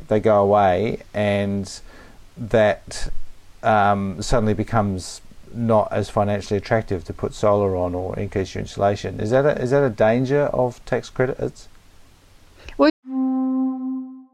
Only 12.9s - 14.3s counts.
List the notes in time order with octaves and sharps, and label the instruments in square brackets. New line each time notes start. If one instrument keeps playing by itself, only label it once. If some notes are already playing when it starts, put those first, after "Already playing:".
[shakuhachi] C4